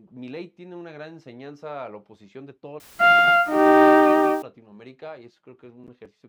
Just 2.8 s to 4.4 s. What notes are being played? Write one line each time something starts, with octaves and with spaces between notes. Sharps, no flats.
F5
D#4 G4